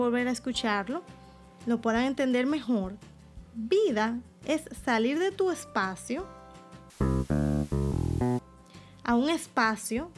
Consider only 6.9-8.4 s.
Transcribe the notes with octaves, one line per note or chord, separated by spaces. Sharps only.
C2
D2
C#2
E1
B2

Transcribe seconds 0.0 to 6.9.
volver a escucharlo, lo puedan entender mejor, vida es salir de tu espacio